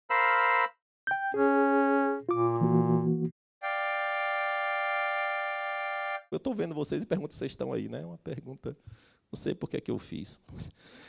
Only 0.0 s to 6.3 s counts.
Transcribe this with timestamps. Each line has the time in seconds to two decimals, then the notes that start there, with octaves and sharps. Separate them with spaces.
0.10 A#4 C5 F5 B5 E6
1.07 G5 G6
1.34 C#4 G#4
2.29 A#2 F4 D6
2.61 E3 A#3 F#4
3.63 D5 F5 G5